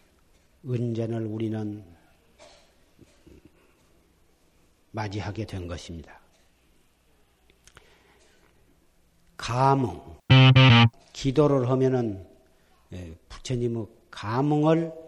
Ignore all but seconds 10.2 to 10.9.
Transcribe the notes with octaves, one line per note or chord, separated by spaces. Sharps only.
C3
C3
A#2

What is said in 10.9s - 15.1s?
기도를 하면은 예, 부처님의 감흥을